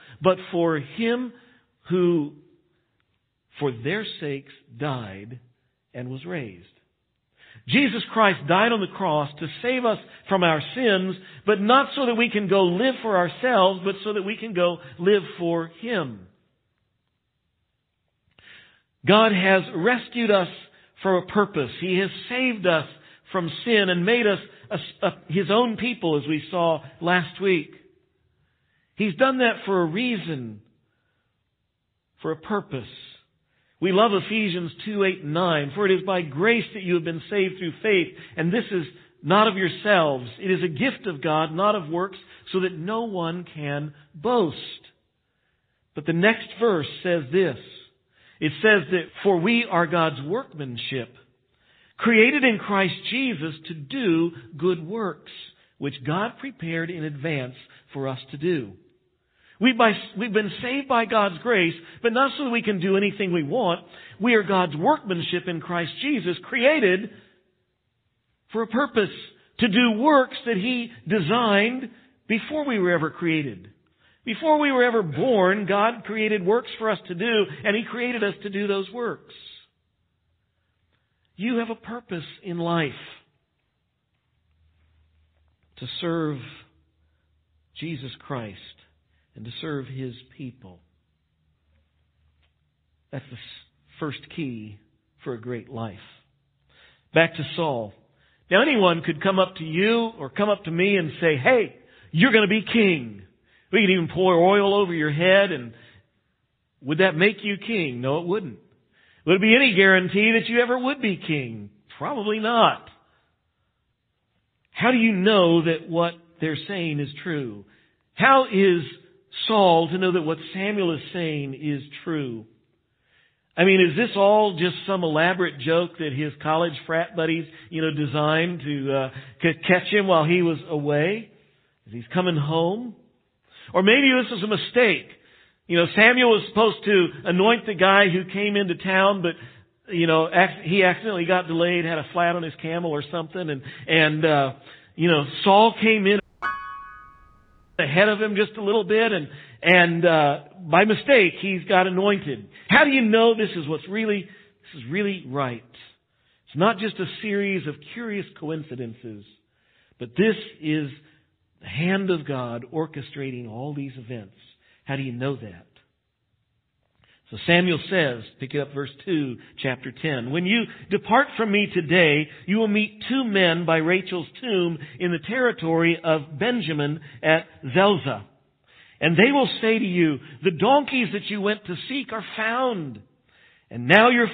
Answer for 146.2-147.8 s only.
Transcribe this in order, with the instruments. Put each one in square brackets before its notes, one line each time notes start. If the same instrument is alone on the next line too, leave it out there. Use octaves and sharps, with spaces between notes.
[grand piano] C#6 D#6 F#6 G#6